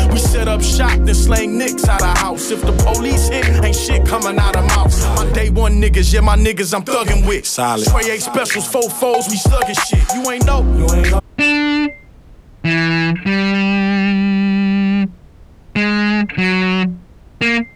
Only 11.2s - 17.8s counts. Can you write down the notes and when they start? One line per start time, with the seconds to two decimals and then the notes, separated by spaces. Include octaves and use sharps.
11.39 D4
12.65 E3
13.26 G3
15.76 G#3
16.38 F#3
17.41 A#3